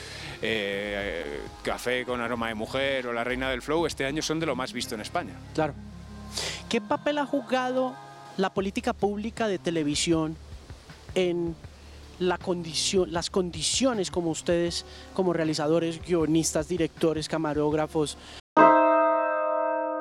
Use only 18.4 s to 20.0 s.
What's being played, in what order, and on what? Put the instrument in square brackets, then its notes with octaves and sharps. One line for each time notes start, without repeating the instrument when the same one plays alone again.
[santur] D#4 C5 E5